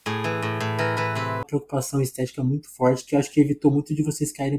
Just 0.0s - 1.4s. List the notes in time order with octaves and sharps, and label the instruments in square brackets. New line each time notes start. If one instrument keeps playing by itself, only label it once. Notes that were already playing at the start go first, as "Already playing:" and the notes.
[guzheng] A2 G#4
E3
A2
A2
E3 A#4
E3 B4
C3 B4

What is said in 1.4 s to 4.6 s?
preocupação estética muito forte, que eu acho que evitou muito de vocês caírem,